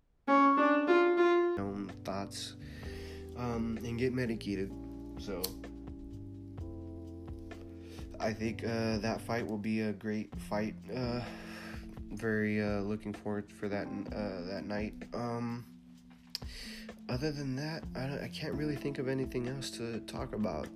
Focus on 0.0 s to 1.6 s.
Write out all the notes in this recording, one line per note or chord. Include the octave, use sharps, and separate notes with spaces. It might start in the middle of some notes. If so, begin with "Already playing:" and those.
C#4
D4
F4
F4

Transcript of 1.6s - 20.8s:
own thoughts um, and get medicated. So. I think uh, that fight will be a great fight. Uh, very uh, looking forward for that uh, that night. Um, other than that, I, I, can't really think of anything else to talk about.